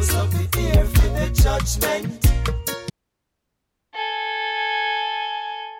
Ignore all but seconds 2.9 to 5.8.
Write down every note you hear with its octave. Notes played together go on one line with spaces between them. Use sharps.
A4 G#5